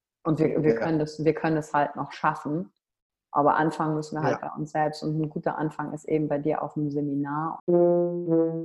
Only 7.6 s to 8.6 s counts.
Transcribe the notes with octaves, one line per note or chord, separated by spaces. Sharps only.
F3
E3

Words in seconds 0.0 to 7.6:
Und wir, wir, ja. können das, wir können es halt noch schaffen. Aber anfangen müssen wir halt ja. bei uns selbst. Und ein guter Anfang ist eben bei dir auf dem Seminar.